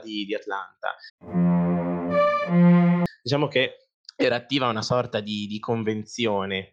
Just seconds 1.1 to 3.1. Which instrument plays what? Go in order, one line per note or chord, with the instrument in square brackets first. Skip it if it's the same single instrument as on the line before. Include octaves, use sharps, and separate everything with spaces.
[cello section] F2
D5
F3